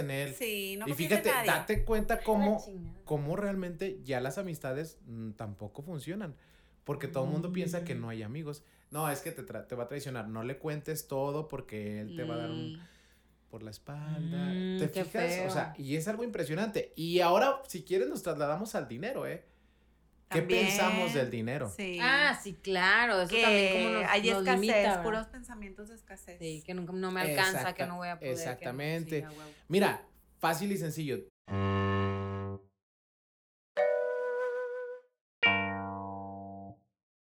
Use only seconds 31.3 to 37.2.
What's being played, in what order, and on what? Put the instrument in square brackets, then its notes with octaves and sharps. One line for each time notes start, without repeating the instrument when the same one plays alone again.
[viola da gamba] G2
[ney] B4 [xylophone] D5 D#5 F#5
[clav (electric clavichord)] G2 A#4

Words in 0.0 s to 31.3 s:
en él. Sí, no y fíjate, nadie. date cuenta cómo, cómo realmente ya las amistades mm, tampoco funcionan. Porque todo el mundo piensa que no hay amigos. No, es que te, tra- te va a traicionar. No le cuentes todo porque él te va a dar un. Por la espalda. Mm, ¿Te fijas? feo. O sea, y es algo impresionante. Y ahora, si quieres, nos trasladamos al dinero, ¿eh? ¿Qué También. pensamos del dinero? Sí. Ah, sí, claro. Eso que también como nos, hay nos escasez, limita, puros pensamientos de escasez. Sí, que nunca no me alcanza, Exacta- que no voy a poder. no- exactamente. sí. Mira, fácil y sencillo.